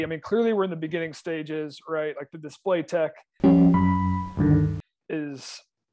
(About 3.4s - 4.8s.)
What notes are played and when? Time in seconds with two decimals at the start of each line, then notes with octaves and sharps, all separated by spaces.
3.44 F3 G3 C#4 G4
3.74 F#2 B5
4.37 D2 G2 D3 D#3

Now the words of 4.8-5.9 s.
is,